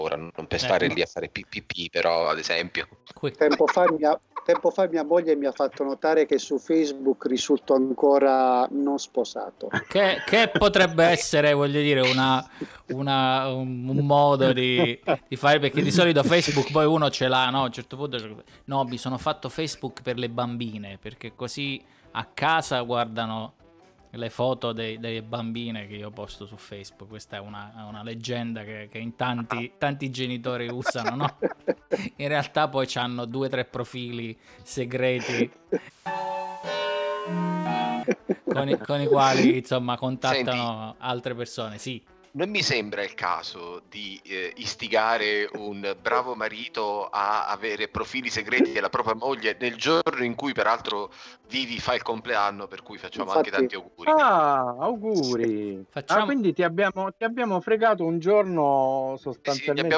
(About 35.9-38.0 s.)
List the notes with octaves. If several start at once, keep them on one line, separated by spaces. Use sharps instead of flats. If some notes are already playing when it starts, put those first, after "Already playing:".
F#3 G5 A5 A6
G#3 B3 C4 D5 A#5
F3 D#4
E2 A#3 F#4 F#5 G#5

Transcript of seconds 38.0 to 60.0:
con i, con i quali insomma contattano Senti, altre persone. Sì non mi sembra il caso di eh, istigare un bravo marito a avere profili segreti della propria moglie nel giorno in cui peraltro Vivi fa il compleanno, per cui facciamo Infatti, anche tanti auguri. Ah, auguri! Facciamo... Ah, quindi ti abbiamo, ti abbiamo, fregato un giorno sostanzialmente.